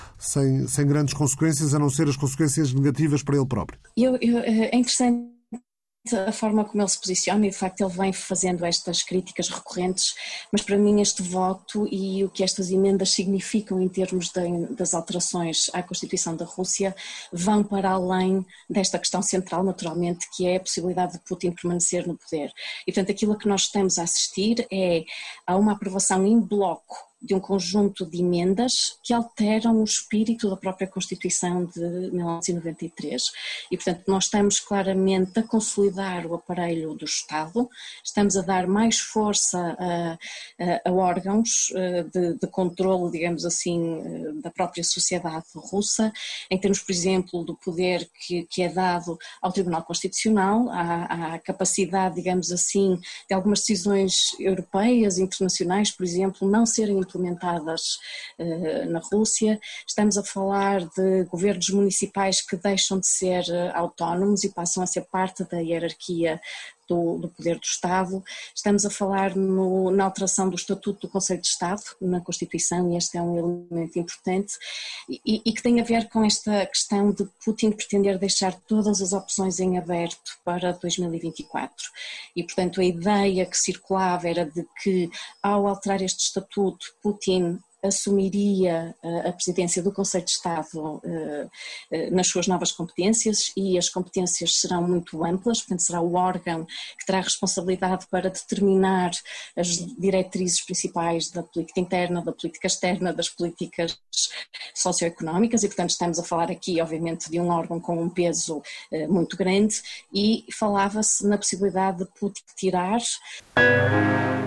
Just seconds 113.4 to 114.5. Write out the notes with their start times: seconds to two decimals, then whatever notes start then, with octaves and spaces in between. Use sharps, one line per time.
113.57 G#2 C3 B3 B4 D5 G#6
113.91 F3 D#4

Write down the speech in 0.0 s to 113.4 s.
sem, sem grandes consequências, a não ser as consequências negativas para ele próprio. Eu, eu, eh, é interessante a forma como ele se posiciona e de facto ele vem fazendo estas críticas recorrentes, mas para mim este voto e o que estas emendas significam em termos de, das alterações à Constituição da Rússia vão para além desta questão central, naturalmente, que é a possibilidade de Putin permanecer no poder. E portanto aquilo a que nós estamos a assistir é a uma aprovação em bloco de um conjunto de emendas que alteram o espírito da própria Constituição de 1993. E, portanto, nós estamos claramente a consolidar o aparelho do Estado, estamos a dar mais força a, a, a órgãos eh, de, de controle, digamos assim, eh, da própria sociedade russa, em termos, por exemplo, do poder que, que é dado ao Tribunal Constitucional, à, à capacidade, digamos assim, de algumas decisões europeias, internacionais, por exemplo, não serem implementadas uh, na Rússia. Estamos a falar de governos municipais que deixam de ser uh, autónomos e passam a ser parte da hierarquia do, do, poder do Estado. Estamos a falar no, na alteração do Estatuto do Conselho de Estado, na Constituição, e este é um elemento importante, e, e, que tem a ver com esta questão de Putin pretender deixar todas as opções em aberto para 2024. E, portanto, a ideia que circulava era de que, ao alterar este Estatuto, Putin assumiria a presidência do Conselho de Estado nas suas novas competências e as competências serão muito amplas, portanto será o órgão que terá responsabilidade para determinar as diretrizes principais da política interna, da política externa, das políticas socioeconómicas e portanto estamos a falar aqui obviamente de um órgão com um peso muito grande e falava-se na possibilidade de Putin tirar,